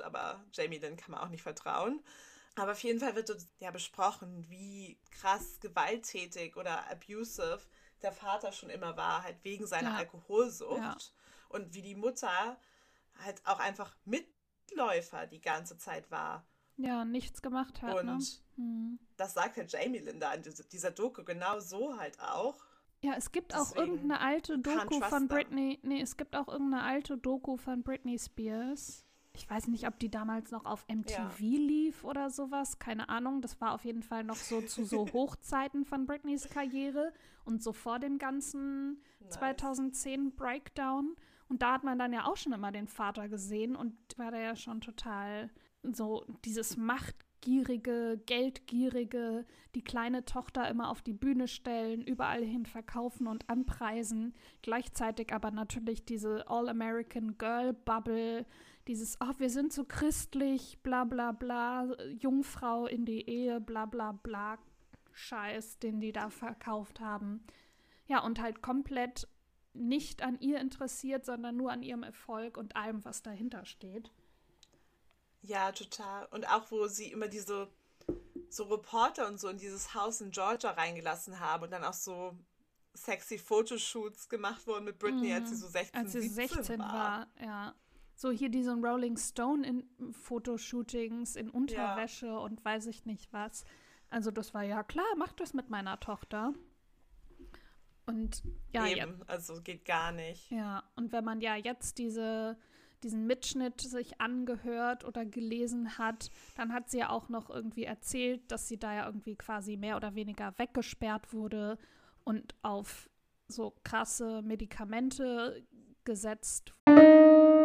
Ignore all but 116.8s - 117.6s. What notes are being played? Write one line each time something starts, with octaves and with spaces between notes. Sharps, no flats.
D4
D#4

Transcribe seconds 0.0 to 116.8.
aber Jamie Lynn kann man auch nicht vertrauen. Aber auf jeden Fall wird ja besprochen, wie krass gewalttätig oder abusive der Vater schon immer war, halt wegen seiner ja. Alkoholsucht. Ja. Und wie die Mutter halt auch einfach Mitläufer die ganze Zeit war. Ja, nichts gemacht hat. Ne? Und ne? hm. das sagt halt Jamie Linda in dieser Doku genau so halt auch. Ja, es gibt Deswegen auch irgendeine alte Doku von Britney. Nee, es gibt auch irgendeine alte Doku von Britney Spears. Ich weiß nicht, ob die damals noch auf MTV ja. lief oder sowas. Keine Ahnung. Das war auf jeden Fall noch so zu so Hochzeiten von Britneys Karriere und so vor dem ganzen nice. 2010 Breakdown. Und da hat man dann ja auch schon immer den Vater gesehen und war da ja schon total so dieses machtgierige, geldgierige, die kleine Tochter immer auf die Bühne stellen, überall hin verkaufen und anpreisen, gleichzeitig aber natürlich diese All-American Girl Bubble, dieses, oh, wir sind so christlich, bla bla bla, Jungfrau in die Ehe, bla bla bla, Scheiß, den die da verkauft haben. Ja, und halt komplett nicht an ihr interessiert, sondern nur an ihrem Erfolg und allem, was dahinter steht. Ja, total. Und auch, wo sie immer diese so Reporter und so in dieses Haus in Georgia reingelassen haben und dann auch so sexy Fotoshoots gemacht wurden mit Britney, mhm. als sie so 16, als sie 16 war. war. Ja. So hier diese Rolling Stone in Fotoshootings in Unterwäsche ja. und weiß ich nicht was. Also das war ja klar, mach das mit meiner Tochter. Und ja, Eben, ja. also geht gar nicht. Ja, und wenn man ja jetzt diese diesen Mitschnitt sich angehört oder gelesen hat, dann hat sie ja auch noch irgendwie erzählt, dass sie da ja irgendwie quasi mehr oder weniger weggesperrt wurde und auf so krasse Medikamente gesetzt